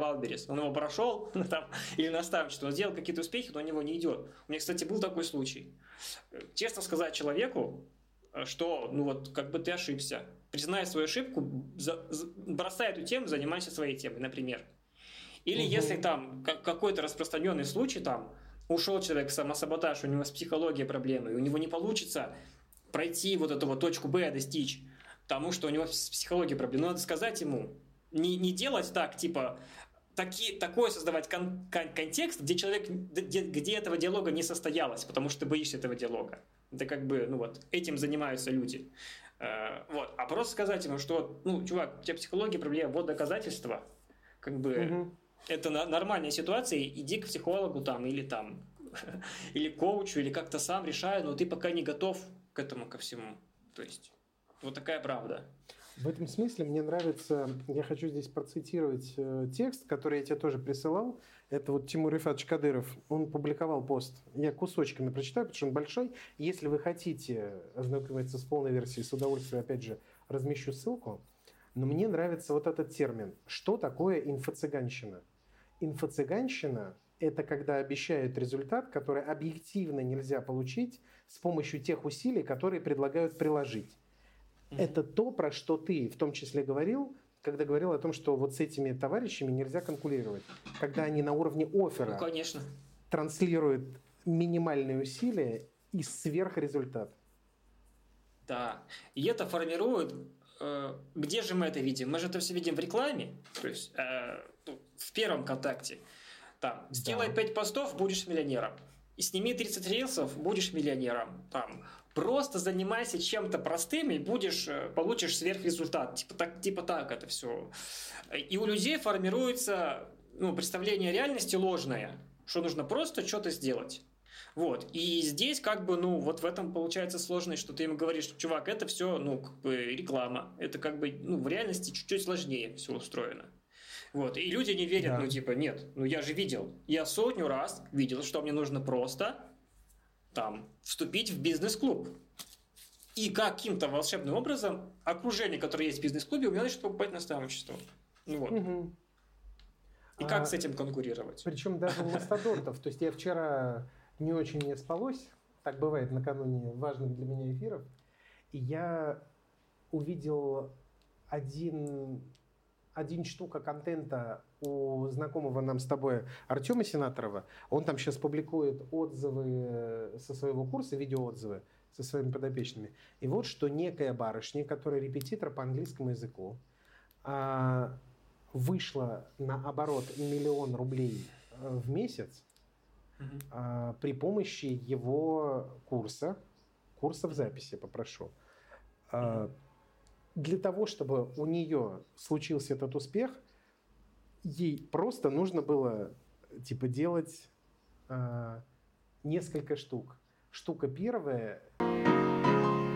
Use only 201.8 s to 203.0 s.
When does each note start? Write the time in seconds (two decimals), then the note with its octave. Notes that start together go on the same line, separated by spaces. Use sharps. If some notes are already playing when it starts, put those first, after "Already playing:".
Already playing: G#2 F3 A#3
202.05 F#2 C#3 F#3 A#3 D#4
202.44 C#3 F3 G#3 B5
202.64 C6